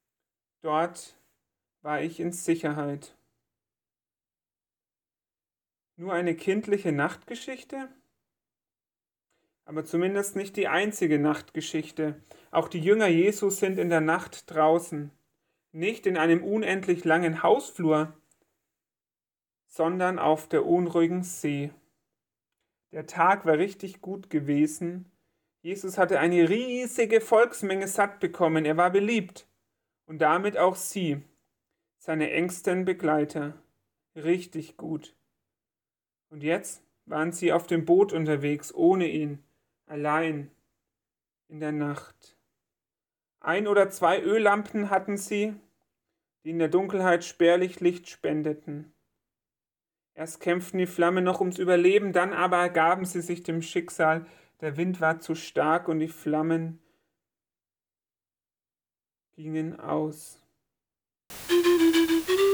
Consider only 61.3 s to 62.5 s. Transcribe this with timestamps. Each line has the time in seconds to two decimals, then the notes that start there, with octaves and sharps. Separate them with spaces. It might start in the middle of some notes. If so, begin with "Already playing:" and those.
61.50 F4
61.64 F4
61.78 E4
61.93 E4
62.08 E4
62.27 F#4
62.37 G4